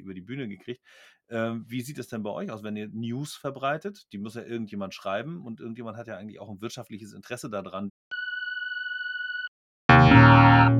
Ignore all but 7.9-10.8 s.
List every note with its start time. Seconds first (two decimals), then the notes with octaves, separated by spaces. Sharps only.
8.11 F#6
9.89 D#2 C3 D#3
10.11 A#2 C#4 A#5 E6 F6